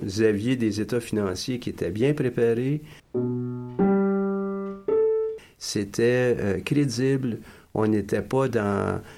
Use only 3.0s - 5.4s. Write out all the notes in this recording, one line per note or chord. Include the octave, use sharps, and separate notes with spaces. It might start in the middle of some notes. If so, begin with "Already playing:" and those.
B2
G3
A4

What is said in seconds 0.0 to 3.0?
Vous aviez des états financiers qui étaient bien préparés,